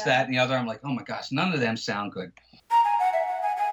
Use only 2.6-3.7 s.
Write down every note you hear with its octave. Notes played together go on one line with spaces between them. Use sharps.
A#5
G#5
F#5
E5
F#5
G#5
G#5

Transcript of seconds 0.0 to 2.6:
that, and the other. I'm like, oh my gosh, none of them sound good.